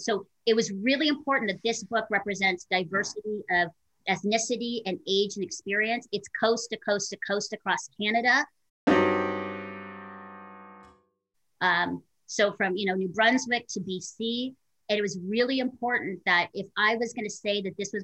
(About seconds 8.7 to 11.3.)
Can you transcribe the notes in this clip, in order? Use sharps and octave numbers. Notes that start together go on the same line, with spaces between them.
G2 F#3 C4 D#4 G4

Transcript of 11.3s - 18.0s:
Um, so from you know New Brunswick to BC, and it was really important that if I was going to say that this was